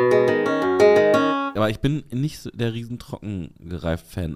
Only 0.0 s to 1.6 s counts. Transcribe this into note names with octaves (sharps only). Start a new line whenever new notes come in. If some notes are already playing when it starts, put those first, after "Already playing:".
Already playing: B2
G#3
D#3
C#4
F#2
G#3
D#3
C#4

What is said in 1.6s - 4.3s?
Aber ich bin nicht so der riesen trocken gereift Fan.